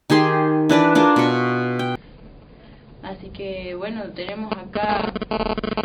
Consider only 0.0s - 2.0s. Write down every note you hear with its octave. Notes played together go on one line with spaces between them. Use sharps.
D#3 G4 G#4 C6
E3 D4 B4 D5
D4 F4 G#4 A#4
B2 C#6
G5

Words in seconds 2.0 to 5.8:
Así que bueno, tenemos acá...